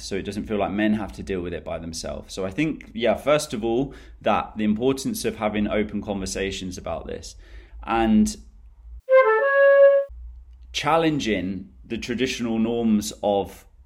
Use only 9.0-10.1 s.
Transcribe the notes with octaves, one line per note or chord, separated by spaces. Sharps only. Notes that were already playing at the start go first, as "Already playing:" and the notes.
C5
A4
C#5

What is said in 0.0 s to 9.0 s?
So it doesn't feel like men have to deal with it by themselves. So i think yeah first of all that the importance of having open conversations about this and